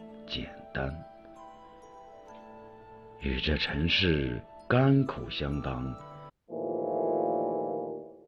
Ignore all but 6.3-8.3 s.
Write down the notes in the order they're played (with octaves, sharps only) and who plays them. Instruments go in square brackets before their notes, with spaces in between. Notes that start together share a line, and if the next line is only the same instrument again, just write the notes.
[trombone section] D#2 A#2 E3 F3 A3